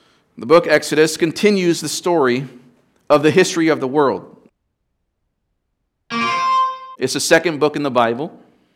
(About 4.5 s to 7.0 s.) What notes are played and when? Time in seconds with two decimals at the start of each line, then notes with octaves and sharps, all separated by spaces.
6.12 A#3
6.21 F4
6.30 C5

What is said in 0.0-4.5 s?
the book Exodus, continues the story of the history of the world.